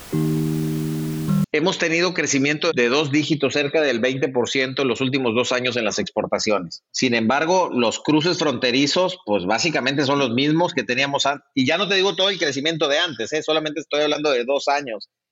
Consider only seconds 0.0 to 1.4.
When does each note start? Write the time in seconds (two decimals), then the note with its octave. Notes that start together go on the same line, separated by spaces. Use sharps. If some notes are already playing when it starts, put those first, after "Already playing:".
0.13 D#3 A#3 D#4 G4
1.28 D#3 G3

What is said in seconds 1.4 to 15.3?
Hemos tenido crecimiento de dos dígitos, cerca del 20% en los últimos dos años en las exportaciones. Sin embargo, los cruces fronterizos, pues básicamente son los mismos que teníamos antes. Y ya no te digo todo el crecimiento de antes, ¿eh? solamente estoy hablando de dos años